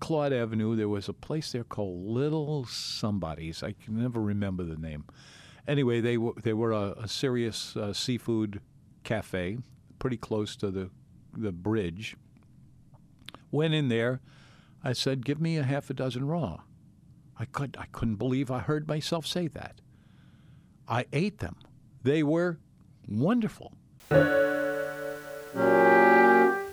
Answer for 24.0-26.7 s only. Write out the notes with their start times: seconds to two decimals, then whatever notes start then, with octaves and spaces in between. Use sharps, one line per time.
24.11 D3 C#5
25.55 A#2 F#3 C#4 G4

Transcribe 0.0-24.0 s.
Claude Avenue. There was a place there called Little Somebody's. I can never remember the name. Anyway, they were they were a, a serious uh, seafood cafe, pretty close to the the bridge. Went in there. I said, "Give me a half a dozen raw." I could I couldn't believe I heard myself say that. I ate them. They were wonderful.